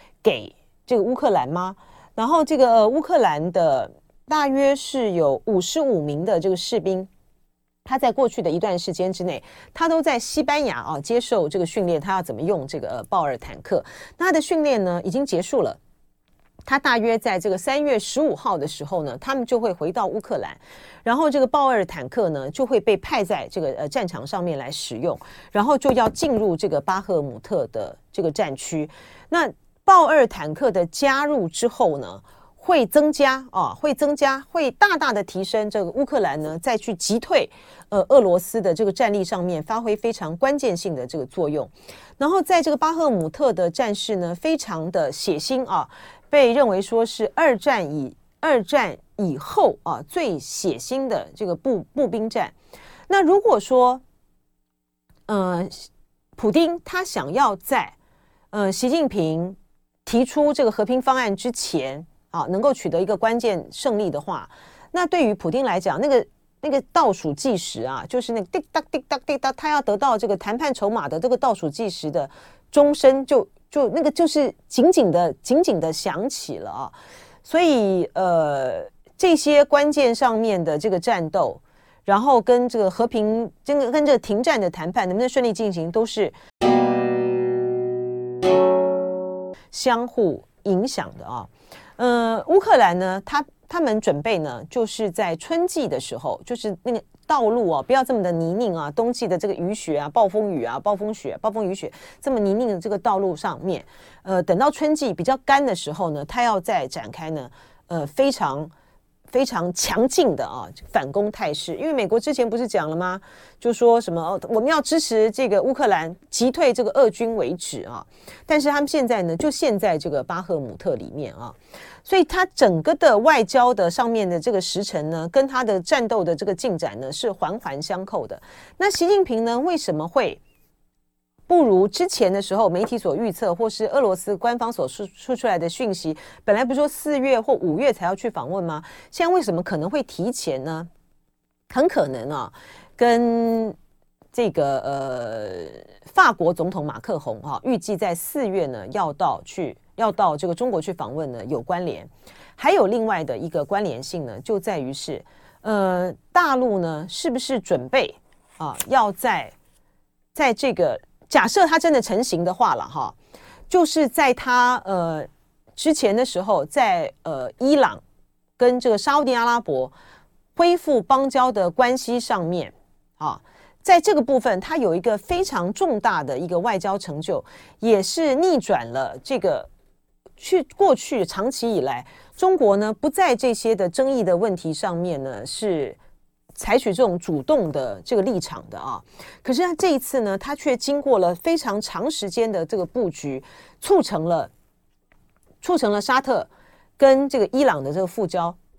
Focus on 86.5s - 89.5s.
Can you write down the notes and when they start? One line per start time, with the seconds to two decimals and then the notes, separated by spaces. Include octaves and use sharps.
86.61 B2 G3 A#3
88.43 F#3 A3 C#4